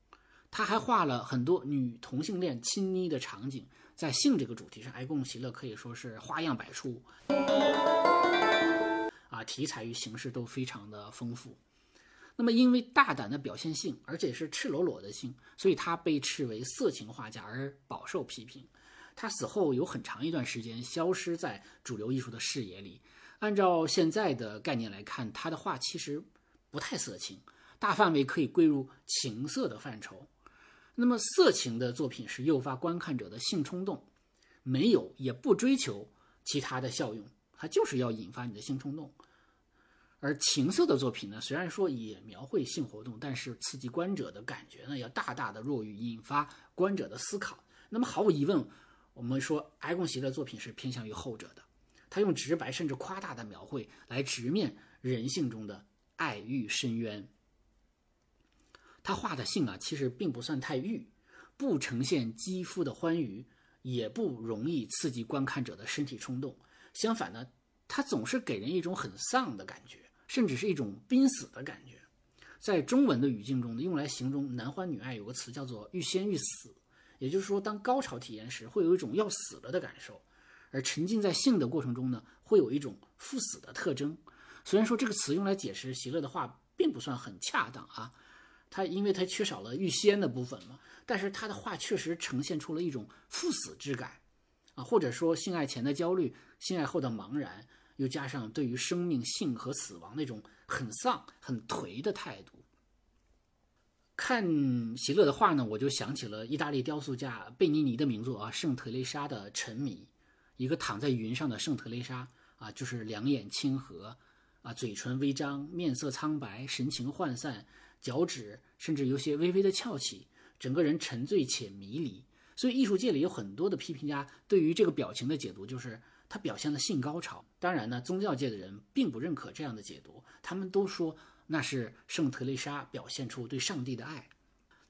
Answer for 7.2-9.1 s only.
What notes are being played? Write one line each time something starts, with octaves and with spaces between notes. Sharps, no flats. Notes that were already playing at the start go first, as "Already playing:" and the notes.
G3 C#4
G#3 C#4
D4
A4
E4
E4 E5
F4 B4
F4 F#4
G4
A4 E5
G4
E4
A4